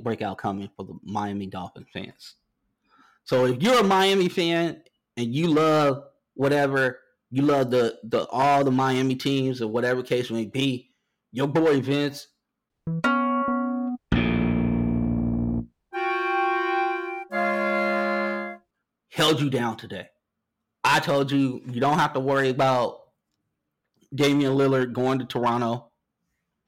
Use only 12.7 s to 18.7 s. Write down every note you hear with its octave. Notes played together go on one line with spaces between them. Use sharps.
E3
B3 C#4
B3
A#1 D#2 A2
F4 F#4 G5
G#3 F4 C#5 F5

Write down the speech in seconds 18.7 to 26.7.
held you down today. I told you you don't have to worry about Damian Lillard going to Toronto.